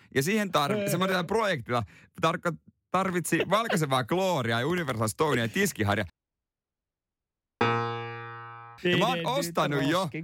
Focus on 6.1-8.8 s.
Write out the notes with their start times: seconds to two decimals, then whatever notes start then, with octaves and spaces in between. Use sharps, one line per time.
7.61 A#2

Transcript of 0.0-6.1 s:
ja siihen tar- semmoisella projektilla tarkka, tarvitsi valkoisevaa klooria ja Universal Stonea ja tiskiharja.